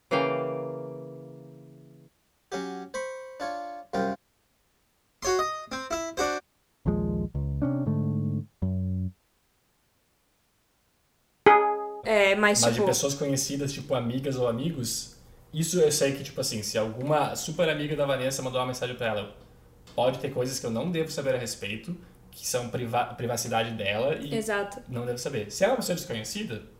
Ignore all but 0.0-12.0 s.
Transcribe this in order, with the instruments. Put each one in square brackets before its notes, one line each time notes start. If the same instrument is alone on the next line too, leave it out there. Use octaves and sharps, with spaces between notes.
[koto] C#3 E3 A#3 F5 G5
[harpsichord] F#3 C#4 F#4 G4
C5 B5 C#6
D4 F4 C#5
C2 F#2 C3 F4 G5
F#4 C#5 C6
D#5
C4
E4 E5
D4 F#4 C5
[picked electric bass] A#1 D#2 F3 G#3
C#2
C3 C#4 D4
G#2 D3 A3
F#2
[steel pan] G#4